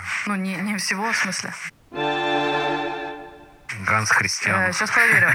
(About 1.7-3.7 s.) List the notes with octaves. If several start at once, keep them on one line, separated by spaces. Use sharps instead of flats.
D3 F4 G5 A5